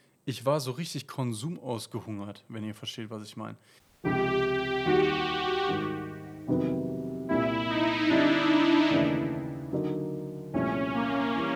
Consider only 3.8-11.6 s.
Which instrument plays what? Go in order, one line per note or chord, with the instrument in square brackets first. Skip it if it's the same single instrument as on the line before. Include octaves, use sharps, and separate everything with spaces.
[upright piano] C#2 C3 F3 [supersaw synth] G4
[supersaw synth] G4
[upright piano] D#2 D#3 G3 [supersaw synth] F#4
[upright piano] G#2 D#3 G3
F2 C3 D#3 F#3 B3
[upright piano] C2 A#2 G3 [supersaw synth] E4
[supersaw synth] D#4
[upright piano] D3 G3 C4 [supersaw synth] D4
[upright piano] D#2 C#3 E3 A3 D4
D3 F#3 A#3 D#4
[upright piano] C2 A#2 F3 A3 [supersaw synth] C#4
[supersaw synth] A#3
[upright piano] E3 G3 A#3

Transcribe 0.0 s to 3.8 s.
ich war so richtig konsumausgehungert, wenn ihr versteht, was ich meine.